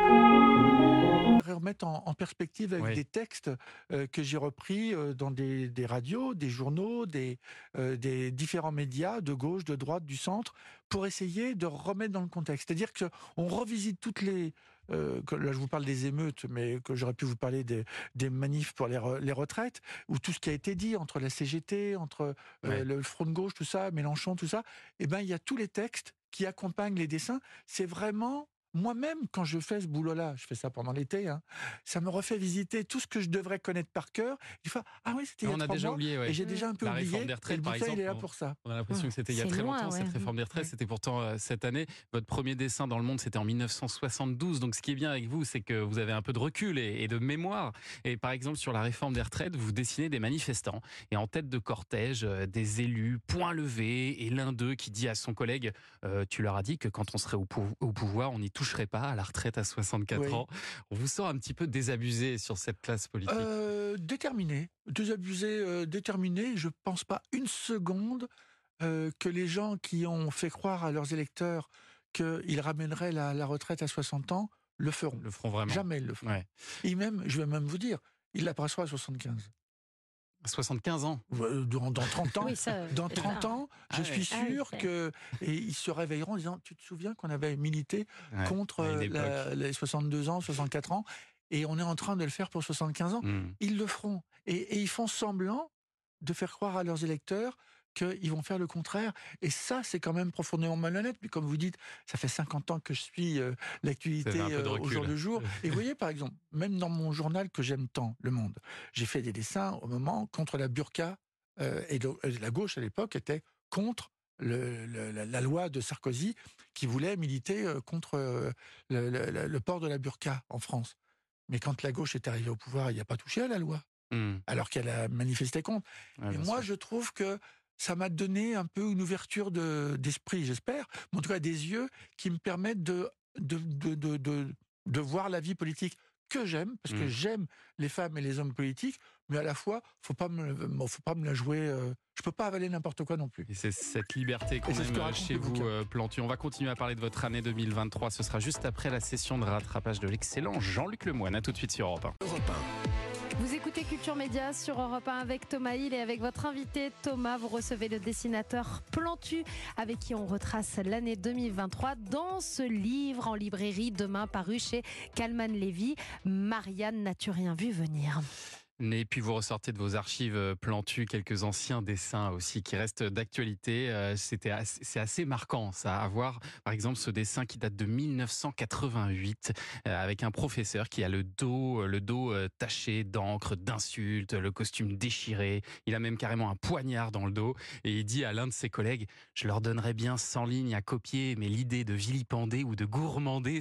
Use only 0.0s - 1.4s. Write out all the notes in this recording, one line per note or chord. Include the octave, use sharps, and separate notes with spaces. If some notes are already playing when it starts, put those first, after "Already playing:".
Already playing: F#3 G#4
A#3
C#4
C3
D#4
F3
A#3